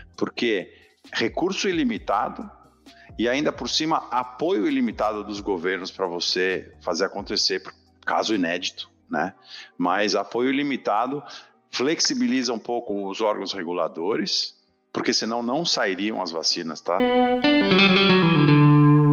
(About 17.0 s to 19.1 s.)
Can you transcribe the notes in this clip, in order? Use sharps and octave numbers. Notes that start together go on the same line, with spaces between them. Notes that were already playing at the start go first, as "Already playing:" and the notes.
Already playing: B3
D4
G3
F#3
G3
F#3
G3
F#3
E3
D3
D3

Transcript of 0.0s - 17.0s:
Porque recurso ilimitado, e ainda por cima apoio ilimitado dos governos para você fazer acontecer, caso inédito, né? Mas apoio limitado flexibiliza um pouco os órgãos reguladores, porque senão não sairiam as vacinas, tá?